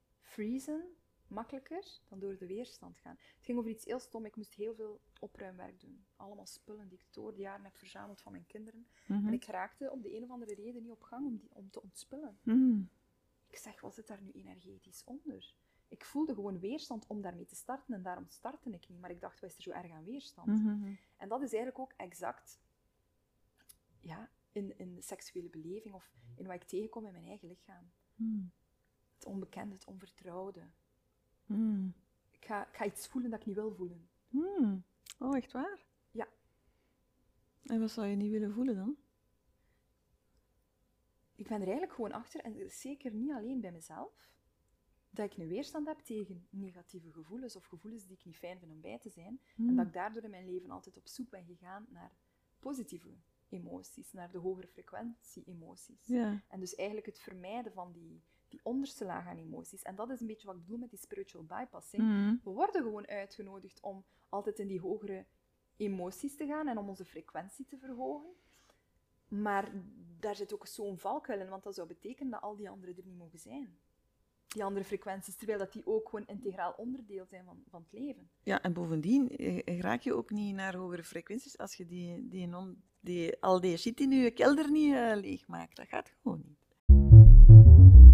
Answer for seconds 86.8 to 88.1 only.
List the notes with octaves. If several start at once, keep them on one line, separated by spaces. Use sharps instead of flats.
C#2
A2
D1
A2
D#2
F#2
B1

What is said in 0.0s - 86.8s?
freezen makkelijker dan door de weerstand gaan. Het ging over iets heel stom. Ik moest heel veel opruimwerk doen. Allemaal spullen die ik door de jaren heb verzameld van mijn kinderen. Mhm. En ik raakte op de een of andere reden niet op gang om, die, om te ontspullen. Mm. Ik zeg, wat zit daar nu energetisch onder? Ik voelde gewoon weerstand om daarmee te starten en daarom startte ik niet. Maar ik dacht, wat is er zo erg aan weerstand? Mhm. En dat is eigenlijk ook exact ja, in, in de seksuele beleving of in wat ik tegenkom in mijn eigen lichaam. Mm. Het onbekende, het onvertrouwde. Mm. Ik ga, ik ga iets voelen dat ik niet wil voelen. Mm. Oh, echt waar? Ja. En wat zou je niet willen voelen dan? Ik ben er eigenlijk gewoon achter, en zeker niet alleen bij mezelf, dat ik een weerstand heb tegen negatieve gevoelens of gevoelens die ik niet fijn vind om bij te zijn. En dat ik daardoor in mijn leven altijd op zoek ben gegaan naar positieve emoties, naar de hogere frequentie emoties. Ja. En dus eigenlijk het vermijden van die, die onderste laag aan emoties. En dat is een beetje wat ik bedoel met die spiritual bypassing. Mhm. We worden gewoon uitgenodigd om altijd in die hogere emoties te gaan en om onze frequentie te verhogen. Maar daar zit ook zo'n valkuil in, want dat zou betekenen dat al die anderen er niet mogen zijn. Die andere frequenties, terwijl dat die ook gewoon integraal onderdeel zijn van, van het leven. Ja, en bovendien eh, raak je ook niet naar hogere frequenties als je die, die, die, al die shit in je kelder niet eh, leegmaakt. Dat gaat gewoon niet.